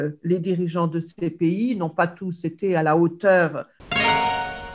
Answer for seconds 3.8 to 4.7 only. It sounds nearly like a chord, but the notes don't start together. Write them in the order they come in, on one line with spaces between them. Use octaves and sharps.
F5 C#5 D#5 A#4 F#5